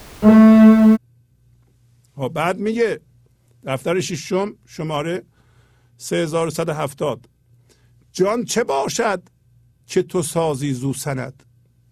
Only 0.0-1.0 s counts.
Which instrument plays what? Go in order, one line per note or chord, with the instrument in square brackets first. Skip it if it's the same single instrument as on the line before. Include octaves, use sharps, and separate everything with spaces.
[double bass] A3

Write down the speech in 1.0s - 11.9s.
و بعد میگه دفتر ششم شماره 3170 جان چه باشد که تو سازی زو سند؟